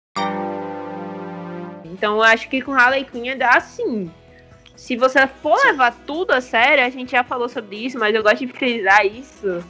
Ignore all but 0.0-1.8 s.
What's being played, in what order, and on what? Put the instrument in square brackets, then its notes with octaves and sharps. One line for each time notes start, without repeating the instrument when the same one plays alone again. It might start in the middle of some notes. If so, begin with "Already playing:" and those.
[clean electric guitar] G2 [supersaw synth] F3 G3 [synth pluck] G5 A#5 D6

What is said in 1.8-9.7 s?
Então eu acho que com Harley Quinn é assim se você for levar tudo a sério, a gente já falou sobre isso, mas eu gosto de frisar isso.